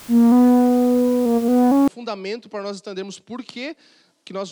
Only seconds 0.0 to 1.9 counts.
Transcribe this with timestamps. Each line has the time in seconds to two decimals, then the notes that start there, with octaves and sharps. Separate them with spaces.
0.08 A#3
0.32 B3
1.25 A#3
1.41 A#3
1.48 B3
1.71 C#4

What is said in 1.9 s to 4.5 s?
fundamento para nós entendermos por que, que nós